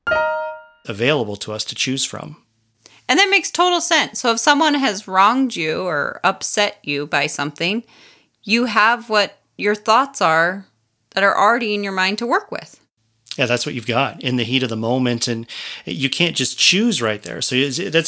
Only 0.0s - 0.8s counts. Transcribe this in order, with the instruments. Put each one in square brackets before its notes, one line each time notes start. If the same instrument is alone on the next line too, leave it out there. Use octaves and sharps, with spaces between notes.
[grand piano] F6
D#5
A#5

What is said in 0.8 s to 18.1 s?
available to us to choose from. And that makes total sense. So if someone has wronged you or upset you by something, you have what your thoughts are that are already in your mind to work with. Yeah, that's what you've got in the heat of the moment. And you can't just choose right there. So that's